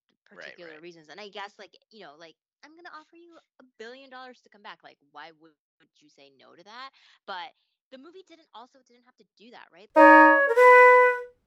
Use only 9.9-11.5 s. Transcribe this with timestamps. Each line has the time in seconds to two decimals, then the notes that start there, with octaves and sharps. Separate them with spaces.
9.96 D#4 C#5
10.48 A#4
10.55 B4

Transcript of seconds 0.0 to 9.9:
particular right. reasons. And I guess like, you know, like I'm going to offer you a billion dollars to come back. Like, why would, would you say no to that? But the movie didn't also didn't have to do that, right?